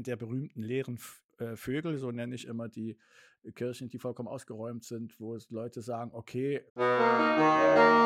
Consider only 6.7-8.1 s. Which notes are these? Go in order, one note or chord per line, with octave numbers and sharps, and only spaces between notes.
B2
A#3
D#4
D#3
F#2
A#3